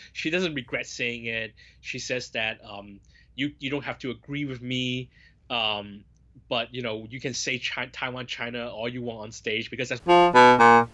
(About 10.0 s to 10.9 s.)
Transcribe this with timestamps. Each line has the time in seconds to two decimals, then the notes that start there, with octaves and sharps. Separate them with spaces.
10.08 F3
10.35 B2
10.59 A#2